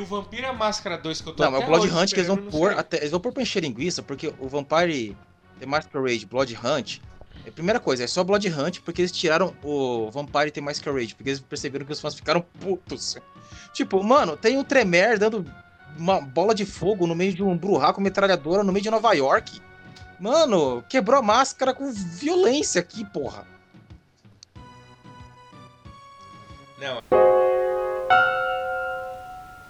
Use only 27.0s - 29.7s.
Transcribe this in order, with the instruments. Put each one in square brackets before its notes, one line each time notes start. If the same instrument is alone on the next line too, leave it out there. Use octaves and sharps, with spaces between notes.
[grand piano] F#4 G#4 D#5 [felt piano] C5
[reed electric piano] F#5 [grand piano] E6 F6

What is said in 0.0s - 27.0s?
Vampira Máscara 2 que eu tô Não, mas o Blood Hunt que eles vão pôr. Até, eles vão pôr pra encher linguiça, porque o Vampire The Masquerade Blood Hunt a primeira coisa, é só Blood Hunt, porque eles tiraram o Vampire The Masquerade, porque eles perceberam que os fãs ficaram putos. Tipo, mano, tem o Tremere dando uma bola de fogo no meio de um com metralhadora no meio de Nova York. Mano, quebrou a máscara com violência aqui, porra. Não,